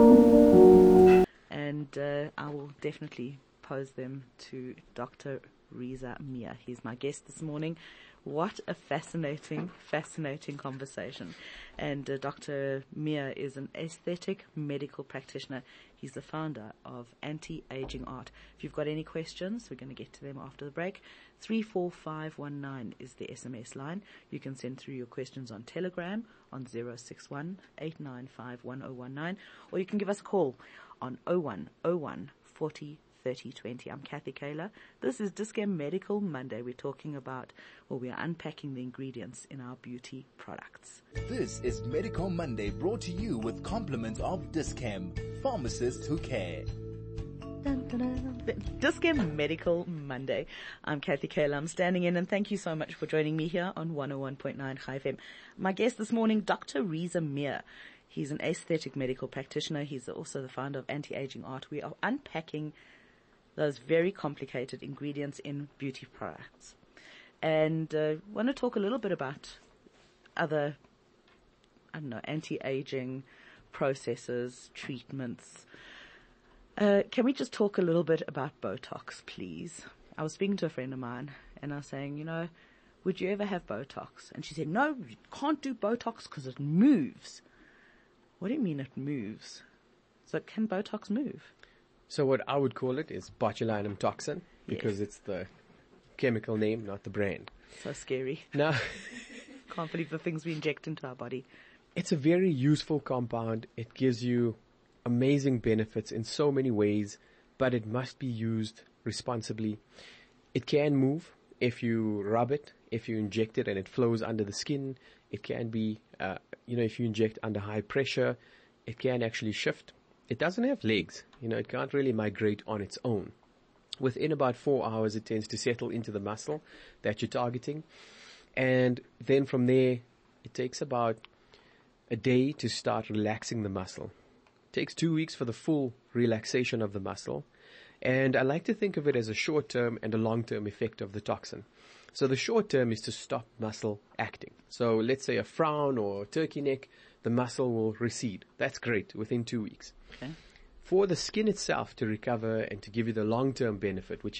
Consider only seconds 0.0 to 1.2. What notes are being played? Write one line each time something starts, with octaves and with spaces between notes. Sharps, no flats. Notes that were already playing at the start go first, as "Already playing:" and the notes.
Already playing: A#3 D4
A#3
D4
F#3
F#3
F#4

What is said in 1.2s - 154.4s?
and uh, I will definitely pose them to Dr. Reza Mia. He's my guest this morning. What a fascinating, fascinating conversation. And uh, Dr. Mia is an aesthetic medical practitioner. He's the founder of Anti-Aging Art. If you've got any questions, we're going to get to them after the break. 34519 is the SMS line. You can send through your questions on Telegram on 061 895 1019 or you can give us a call on 0101 40 3020. I'm Kathy Kaler. This is Dis-Chem Medical Monday. We're talking about, well, we're unpacking the ingredients in our beauty products. This is Medical Monday brought to you with compliments of Dis-Chem, pharmacists who care. Dis-Chem Medical Monday. I'm Kathy Kaler. I'm standing in and thank you so much for joining me here on 101.9 Chai FM. My guest this morning, Dr. Reza Mia. He's an aesthetic medical practitioner. He's also the founder of Anti-Aging Art. We are unpacking those very complicated ingredients in beauty products. And uh, want to talk a little bit about other, I don't know, anti-aging processes, treatments. Uh, can we just talk a little bit about Botox, please? I was speaking to a friend of mine and I was saying, you know, would you ever have Botox? And she said, no, you can't do Botox because it moves. What do you mean it moves? So can Botox move? So what I would call it is botulinum toxin because Yes. it's the chemical name, not the brand. So scary. Now, Can't believe the things we inject into our body. it's a very useful compound. It gives you amazing benefits in so many ways, but it must be used responsibly. It can move. if you rub it, if you inject it and it flows under the skin, it can be, uh, you know, if you inject under high pressure, it can actually shift. It doesn't have legs, you know, it can't really migrate on its own. Within about four hours, it tends to settle into the muscle that you're targeting. And then from there, it takes about a day to start relaxing the muscle. It takes two weeks for the full relaxation of the muscle. And I like to think of it as a short term and a long term effect of the toxin. So the short term is to stop muscle acting. So let's say a frown or a turkey neck, the muscle will recede. That's great within two weeks. Okay. For the skin itself to recover and to give you the long term benefit, which